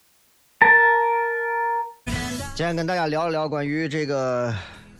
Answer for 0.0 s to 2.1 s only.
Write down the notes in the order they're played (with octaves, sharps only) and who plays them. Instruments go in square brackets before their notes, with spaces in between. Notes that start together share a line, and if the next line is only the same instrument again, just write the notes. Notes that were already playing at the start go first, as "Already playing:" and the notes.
[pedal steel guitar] A#4 A5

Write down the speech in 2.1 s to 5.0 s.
今天跟大家聊一聊关于这个